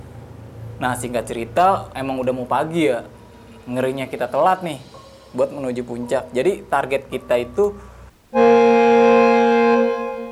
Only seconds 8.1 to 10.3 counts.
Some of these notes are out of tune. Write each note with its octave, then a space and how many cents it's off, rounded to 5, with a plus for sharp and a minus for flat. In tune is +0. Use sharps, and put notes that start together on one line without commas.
A#3 +0 C5 +0 G#5 +0